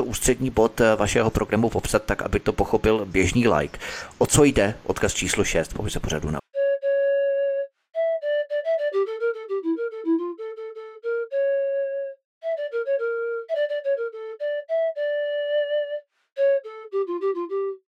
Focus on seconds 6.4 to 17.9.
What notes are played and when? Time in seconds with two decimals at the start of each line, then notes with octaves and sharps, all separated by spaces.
6.54 C#5
6.82 C#5
7.94 E5
8.21 D5
8.50 D5
8.64 E5
8.78 D5
8.93 G4
9.06 A4
9.20 A#4
9.34 A4
9.48 G4
9.63 E4
9.76 A#4
9.91 A4
10.04 E4
10.18 F4
10.38 A4
10.56 A4
10.75 A4
11.03 A#4
11.31 C#5
12.42 E5
12.57 D5
12.72 A#4
12.85 C#5
12.99 A#4
13.49 E5
13.55 D5
13.69 D5
13.84 C#5
13.97 A#4
14.12 A4
14.40 D5
14.68 E5
14.95 D5
16.37 C#5
16.64 A4
16.92 G4
17.07 F4
17.21 G4
17.34 F4
17.49 G4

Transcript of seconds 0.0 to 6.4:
ústřední bod vašeho programu popsat tak, aby to pochopil běžný like, o co jde, odkaz číslo 6 po pořadu na